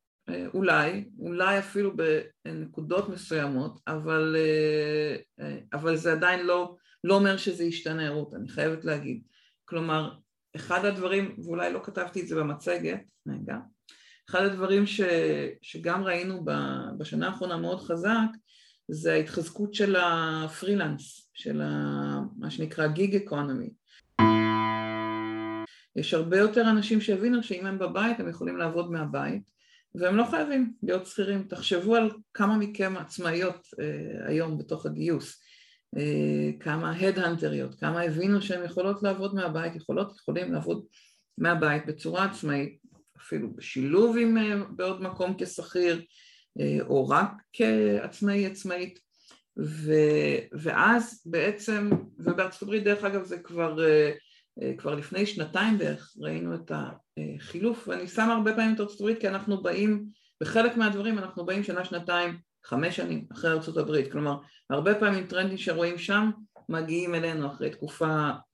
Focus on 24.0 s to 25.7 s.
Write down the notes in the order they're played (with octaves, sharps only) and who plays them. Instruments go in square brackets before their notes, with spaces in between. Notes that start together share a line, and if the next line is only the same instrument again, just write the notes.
[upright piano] A2